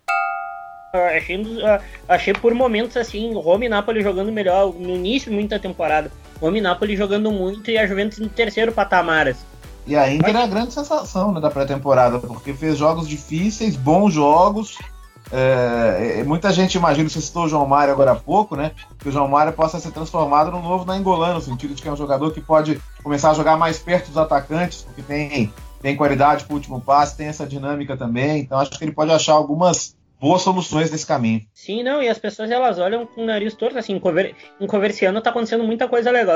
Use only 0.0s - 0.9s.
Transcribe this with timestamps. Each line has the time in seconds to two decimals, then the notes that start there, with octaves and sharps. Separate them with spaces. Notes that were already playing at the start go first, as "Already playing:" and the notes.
0.08 F5 G5 D#6 F6 C#7 E7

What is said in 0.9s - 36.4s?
Achei, achei por momentos assim, Roma e Napoli jogando melhor no início muita temporada. Roma e Napoli jogando muito e a Juventus no terceiro patamar. Assim. E a Inter é a grande sensação né, da pré-temporada, porque fez jogos difíceis, bons jogos. É, é, muita gente imagina, você citou o João Mário agora há pouco, né? Que o João Mário possa ser transformado no novo Nainggolan, no sentido de que é um jogador que pode começar a jogar mais perto dos atacantes, porque tem tem qualidade para o último passe, tem essa dinâmica também. Então acho que ele pode achar algumas boas soluções nesse caminho. Sim, não, e as pessoas elas olham com o nariz torto, assim, em, Cover, em Coverciano tá acontecendo muita coisa legal.